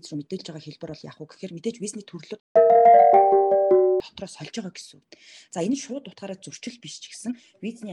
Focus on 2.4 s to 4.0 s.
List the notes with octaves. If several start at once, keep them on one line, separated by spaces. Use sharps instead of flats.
A#4 E5
F5
A#4
F5
D5
F#5
G4 G5
G4
D5
F#4